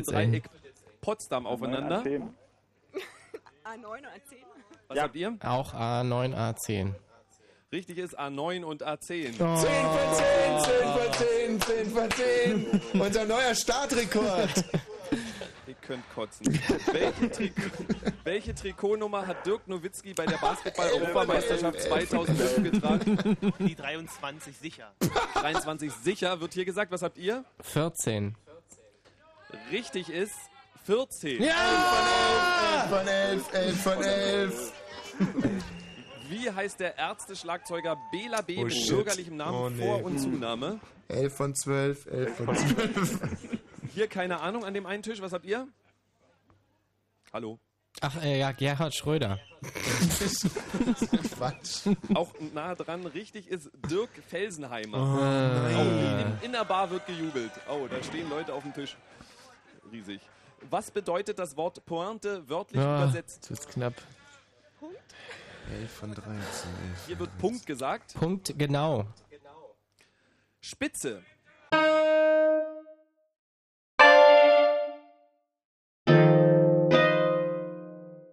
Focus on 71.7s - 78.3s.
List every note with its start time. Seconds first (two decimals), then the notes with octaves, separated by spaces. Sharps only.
71.72 D#4
73.99 D4 C5 D5 F5 A5
76.07 D#3 F3 D#4 A4
76.91 B4 C5 D#5 F5